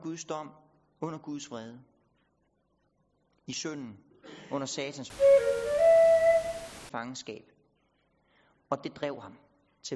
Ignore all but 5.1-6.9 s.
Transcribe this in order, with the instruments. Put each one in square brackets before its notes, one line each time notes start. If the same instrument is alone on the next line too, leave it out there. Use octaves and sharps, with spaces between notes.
[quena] C#5
A#4
A#4
D5
E5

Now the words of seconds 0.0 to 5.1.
Guds dom. Under Guds vrede. I synden. Under satans